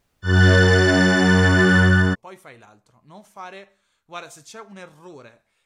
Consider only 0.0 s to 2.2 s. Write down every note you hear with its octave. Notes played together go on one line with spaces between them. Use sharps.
F#2 F#6 A6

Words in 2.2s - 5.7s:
poi fai l'altro. Non fare... Guarda, se c'è un errore